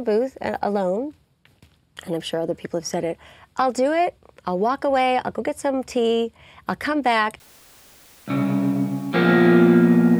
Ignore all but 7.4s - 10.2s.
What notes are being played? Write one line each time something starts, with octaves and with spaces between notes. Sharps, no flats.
C2 C#3
A#2 F3 A#3 B3